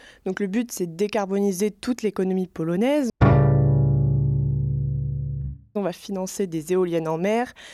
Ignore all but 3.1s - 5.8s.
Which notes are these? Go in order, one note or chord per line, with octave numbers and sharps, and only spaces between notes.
C#2 A2 C#3 G3